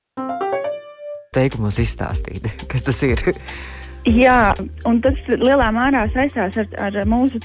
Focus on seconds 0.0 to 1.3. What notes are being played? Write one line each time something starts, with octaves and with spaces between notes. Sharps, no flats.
C4
F5
G4
C#5
D5